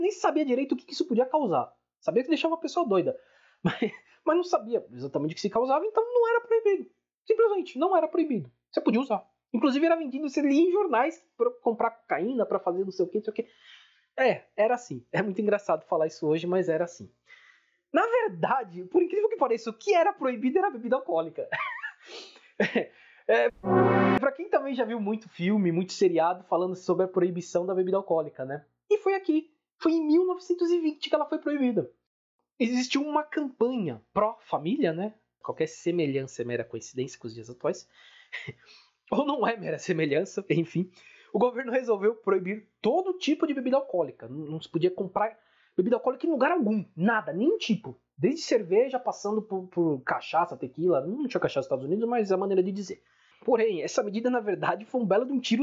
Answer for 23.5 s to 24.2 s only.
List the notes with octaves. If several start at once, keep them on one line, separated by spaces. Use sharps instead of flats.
A#2 G3 C4 F#4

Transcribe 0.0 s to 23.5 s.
nem sabia direito o que, isso podia causar. Sabia que deixava a pessoa doida. Mas, mas não sabia exatamente o que se causava, então não era proibido. Simplesmente não era proibido. Você podia usar. Inclusive era vendido, você lia em jornais para comprar cocaína, para fazer não sei o que, não sei o que. É, era assim. É muito engraçado falar isso hoje, mas era assim. Na verdade, por incrível que pareça, o que era proibido era bebida alcoólica. é,